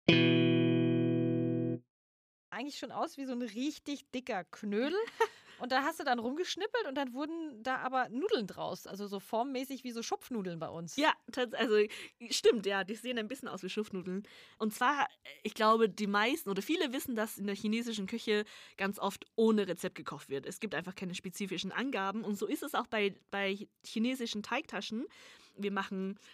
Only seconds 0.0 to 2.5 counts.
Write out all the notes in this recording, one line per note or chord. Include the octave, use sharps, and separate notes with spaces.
B2 E3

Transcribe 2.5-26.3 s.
eigentlich schon aus wie so ein richtig dicker Knödel. Und da hast du dann rumgeschnippelt und dann wurden da aber Nudeln draus, also so formmäßig wie so Schupfnudeln bei uns. Ja, also stimmt, ja, die sehen ein bisschen aus wie Schupfnudeln. Und zwar, ich glaube, die meisten oder viele wissen, dass in der chinesischen Küche ganz oft ohne Rezept gekocht wird. Es gibt einfach keine spezifischen Angaben und so ist es auch bei, bei chinesischen Teigtaschen. Wir machen